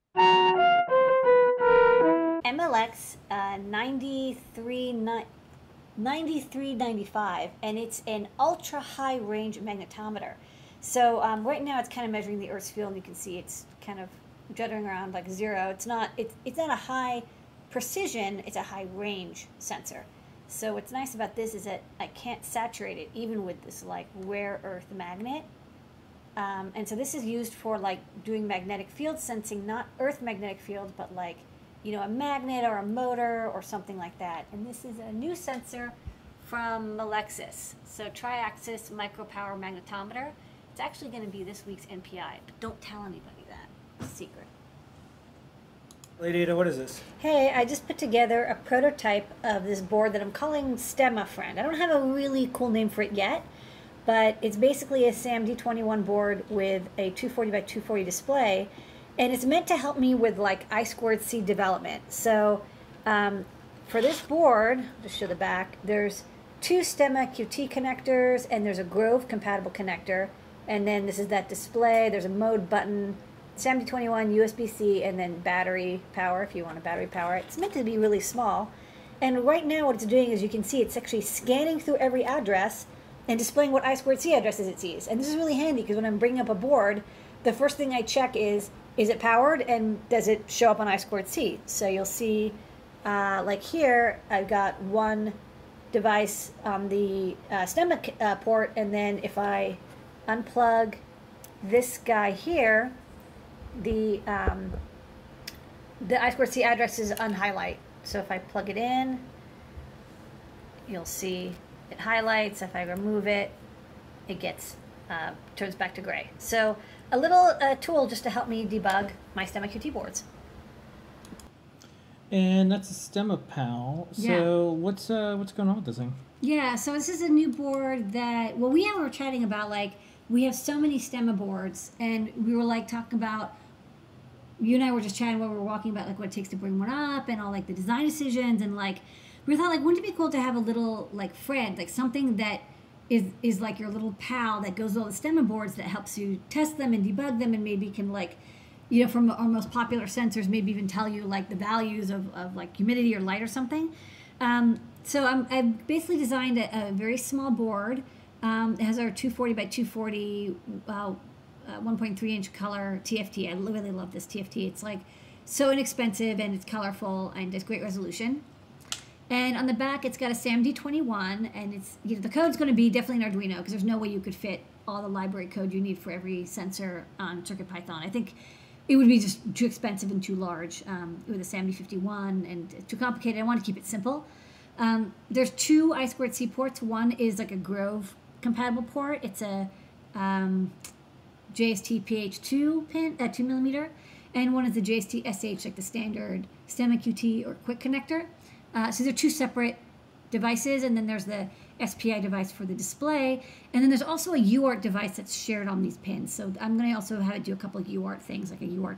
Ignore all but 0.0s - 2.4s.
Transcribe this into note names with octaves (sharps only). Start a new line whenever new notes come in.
F#4 A#5
F5
C5
B4
A#4 B4
E4